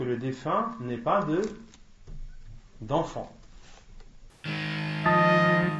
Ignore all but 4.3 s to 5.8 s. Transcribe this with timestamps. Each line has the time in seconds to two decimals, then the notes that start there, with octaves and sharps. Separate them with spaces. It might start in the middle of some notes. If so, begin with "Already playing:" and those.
4.45 D#3 G#3
5.06 F3 D#5 A5 D#6 A6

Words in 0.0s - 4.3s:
que le défunt n'ait pas de d'enfant.